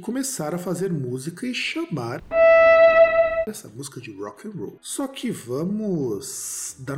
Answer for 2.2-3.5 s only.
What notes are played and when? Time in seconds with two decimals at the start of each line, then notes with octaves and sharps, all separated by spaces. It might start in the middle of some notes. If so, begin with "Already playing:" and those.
2.34 E5